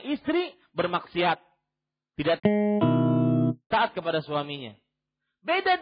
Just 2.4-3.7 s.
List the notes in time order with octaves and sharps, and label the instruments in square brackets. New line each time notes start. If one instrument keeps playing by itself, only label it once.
[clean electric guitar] G#3
B2 D#3 E4